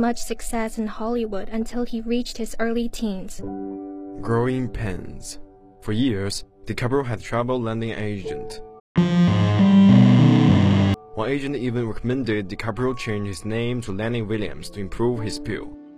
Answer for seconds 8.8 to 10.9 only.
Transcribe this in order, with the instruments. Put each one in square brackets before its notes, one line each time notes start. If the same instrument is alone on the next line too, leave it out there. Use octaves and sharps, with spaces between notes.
[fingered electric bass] F3
G#2
G3
B2
D#3
G2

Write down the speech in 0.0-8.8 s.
much success in Hollywood until he reached his early teens. Growing pains. For years, DiCaprio had trouble landing an agent.